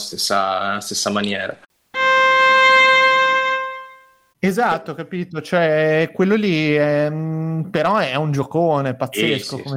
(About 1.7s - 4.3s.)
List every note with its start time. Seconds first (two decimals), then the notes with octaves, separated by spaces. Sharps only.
1.97 C5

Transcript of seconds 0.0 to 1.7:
stessa, nella stessa maniera.